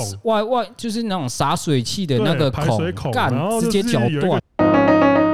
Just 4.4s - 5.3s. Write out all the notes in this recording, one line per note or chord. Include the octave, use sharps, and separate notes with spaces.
G#1 G#2 F3 D#4
C#4
D#4
C#4
D#4